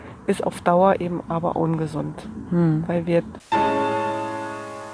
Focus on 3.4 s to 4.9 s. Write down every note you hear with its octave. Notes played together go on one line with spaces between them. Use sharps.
A2 G#3 C#4 A5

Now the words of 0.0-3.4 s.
ist auf Dauer eben aber ungesund. Hm. Weil wir